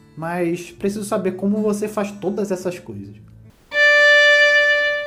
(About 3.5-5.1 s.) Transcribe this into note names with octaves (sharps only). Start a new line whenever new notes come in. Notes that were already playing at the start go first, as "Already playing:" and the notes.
D5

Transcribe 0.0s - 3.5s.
mas preciso saber como você faz todas essas coisas.